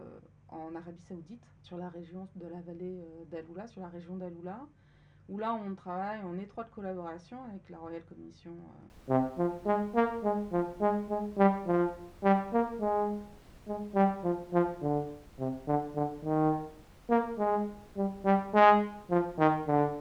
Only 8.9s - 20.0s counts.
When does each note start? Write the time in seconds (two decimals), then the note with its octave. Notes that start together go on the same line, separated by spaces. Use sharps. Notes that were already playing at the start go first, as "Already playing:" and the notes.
9.09 C3
9.38 F3
9.66 G#3
9.95 A#3
10.23 G#3
10.52 F3
10.81 G#3
11.09 G#3
11.38 G3
11.67 F3
12.24 G3
12.53 A#3
12.81 G#3
13.68 G#3
13.95 G3
14.24 F3
14.53 F3
14.82 D3
15.39 C3
15.68 D3
15.95 D3
16.24 D#3
17.10 A#3
17.38 G#3
17.97 G3
18.25 G3
18.54 G#3
19.10 F3
19.39 D#3
19.67 D3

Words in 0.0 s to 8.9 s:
en Arabie Saoudite sur la région de la vallée d'Aloula, sur la région d'Aloula, où là on travaille en étroite collaboration avec la Royal Commission